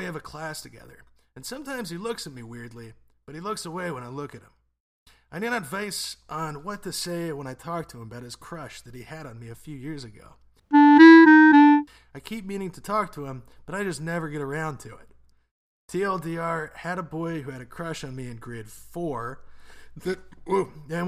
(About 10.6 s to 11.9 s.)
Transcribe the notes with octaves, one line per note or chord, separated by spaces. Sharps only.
D4
E4
D#4
D4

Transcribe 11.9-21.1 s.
I keep meaning to talk to him, but I just never get around to it. TLDR had a boy who had a crush on me in grade 4. And